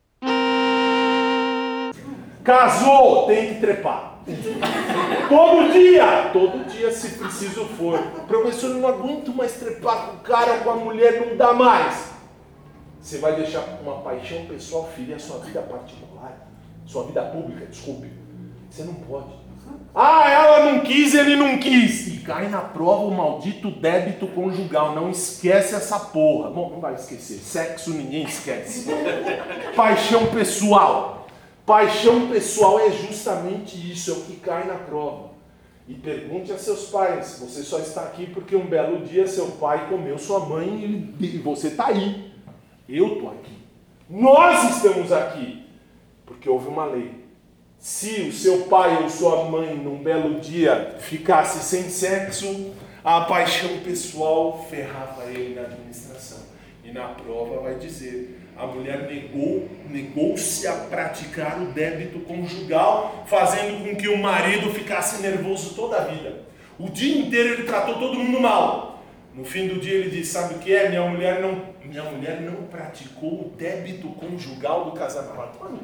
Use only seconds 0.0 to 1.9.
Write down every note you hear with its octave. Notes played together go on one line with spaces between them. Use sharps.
C4 A#4